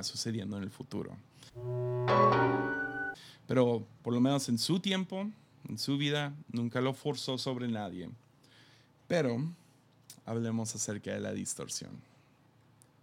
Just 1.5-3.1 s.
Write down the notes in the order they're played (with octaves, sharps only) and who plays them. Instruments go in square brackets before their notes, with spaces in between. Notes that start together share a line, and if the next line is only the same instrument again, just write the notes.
[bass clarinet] B2
[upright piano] G#3 C#5 D5 [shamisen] A3 B3 E4 [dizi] C#6
[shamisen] D3 C#4 A#4 [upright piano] G4 [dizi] F#6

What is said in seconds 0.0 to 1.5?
sucediendo en el futuro.